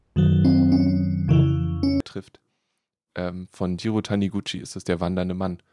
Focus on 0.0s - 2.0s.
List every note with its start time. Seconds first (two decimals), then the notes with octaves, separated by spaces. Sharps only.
0.16 F#2 D#3 F#3
0.45 C4
0.72 C#4
1.28 F2 C#3 E3
1.83 C#4